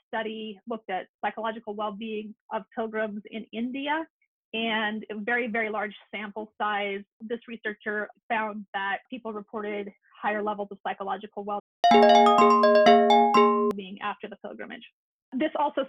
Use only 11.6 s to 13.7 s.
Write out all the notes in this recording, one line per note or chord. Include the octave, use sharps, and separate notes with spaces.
F5
A#3 G#4 G#5
D#5
F5
G#5
D#6
A#3 G#4 C6
C6
D#5
D#5
A#3 G#4 F5
G#5
A#3 G#4 C6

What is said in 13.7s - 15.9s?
being after the pilgrimage. This also